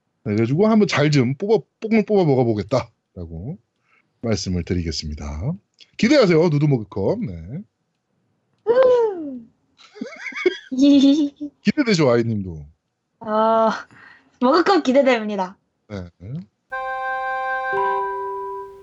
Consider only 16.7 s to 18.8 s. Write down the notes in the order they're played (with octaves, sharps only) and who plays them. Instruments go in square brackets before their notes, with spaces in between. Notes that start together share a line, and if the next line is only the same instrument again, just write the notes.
[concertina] C5 G5
[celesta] G4 B5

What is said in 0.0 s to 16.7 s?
그래가지고 한번 잘 좀 뽑아 뽕을 뽑아 먹어보겠다 라고 말씀을 드리겠습니다. 기대하세요 누드모그컵. 네. 기대되죠 아이님도. 아, 머그컵 기대됩니다. 네.